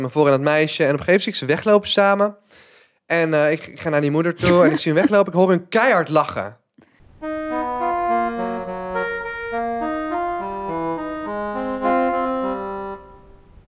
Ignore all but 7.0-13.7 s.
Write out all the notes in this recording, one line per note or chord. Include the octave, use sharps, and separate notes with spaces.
D#4
B3
F4
A#3
F#3
F#3
A#4
A#4
A#3
D#4
F4
G3
E3
D#4
G#3
C4
F4
C4
G3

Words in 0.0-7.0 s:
het me voor aan het meisje. En op een gegeven moment zie ik ze weglopen samen. En eh, ik, ik ga naar die moeder toe en ik zie hem weglopen. Ik hoor hun keihard lachen.